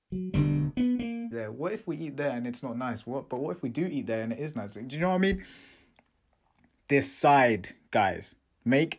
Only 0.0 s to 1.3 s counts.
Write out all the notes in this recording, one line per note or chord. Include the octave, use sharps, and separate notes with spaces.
F#3
E1 D2 D3 G3
B3
A#3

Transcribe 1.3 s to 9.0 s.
there. What if we eat there and it's not nice? What, but what if we do eat there and it is nice? Do you know what I mean? Decide, guys. Make